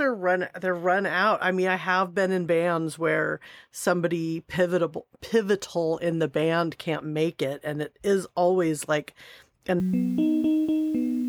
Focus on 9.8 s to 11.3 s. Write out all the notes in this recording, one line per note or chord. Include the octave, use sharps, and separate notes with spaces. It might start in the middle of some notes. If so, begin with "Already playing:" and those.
Already playing: F#3
B3
D#4
D#4
D#4
B3